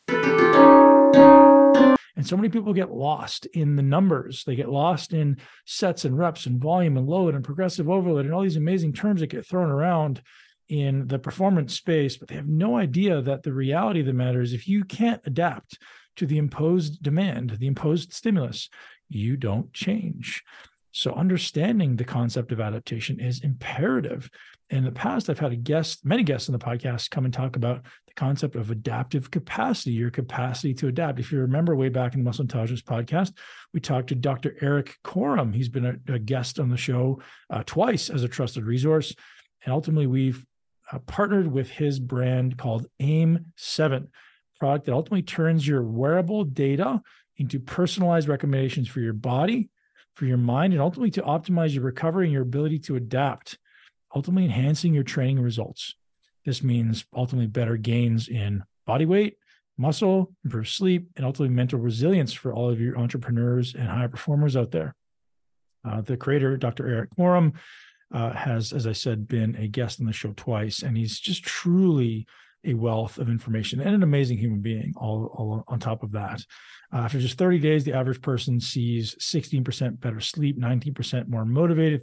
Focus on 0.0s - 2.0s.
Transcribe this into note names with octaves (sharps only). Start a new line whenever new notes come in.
A4 B4
G4 A4
F4 G4
C#4 D#4
C#4 D#4
C4 D4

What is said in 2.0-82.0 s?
And so many people get lost in the numbers. They get lost in sets and reps and volume and load and progressive overload and all these amazing terms that get thrown around in the performance space, but they have no idea that the reality of the matter is if you can't adapt to the imposed demand, the imposed stimulus, you don't change. So understanding the concept of adaptation is imperative. In the past, I've had a guest, many guests on the podcast come and talk about the concept of adaptive capacity, your capacity to adapt. If you remember way back in the Muscle Intelligence podcast, we talked to Dr. Eric Korem. He's been a, a guest on the show uh, twice as a trusted resource. And ultimately, we've uh, partnered with his brand called AIM7, product that ultimately turns your wearable data into personalized recommendations for your body, for your mind, and ultimately to optimize your recovery and your ability to adapt, ultimately enhancing your training results. This means ultimately better gains in body weight, muscle, improved sleep, and ultimately mental resilience for all of your entrepreneurs and high performers out there. Uh, the creator, Dr. Eric Korem, uh, has, as I said, been a guest on the show twice, and he's just truly a wealth of information and an amazing human being. All, all on top of that, uh, after just 30 days, the average person sees 16% better sleep, 19% more motivated,